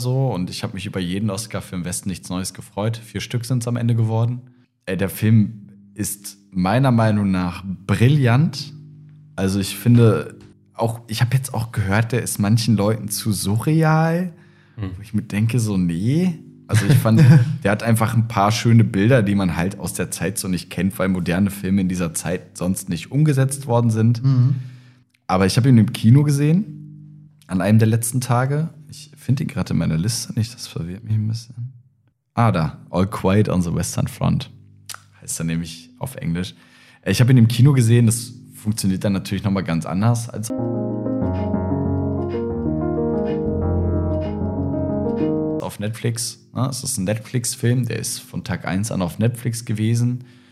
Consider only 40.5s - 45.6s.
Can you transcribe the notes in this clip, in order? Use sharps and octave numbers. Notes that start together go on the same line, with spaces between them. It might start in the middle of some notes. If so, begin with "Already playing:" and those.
Already playing: C4 D#4
A#2
G#3
D#4
C4
F#2
G#3
F#2
C#3
F#2
G#3
F4
A#3
D#2
D#3
F4
A#3
G#3
D#3
F1
F2
G#3
D#3
D#4
G#3
F#2
C#3
D#4
G#3
A#3
D#3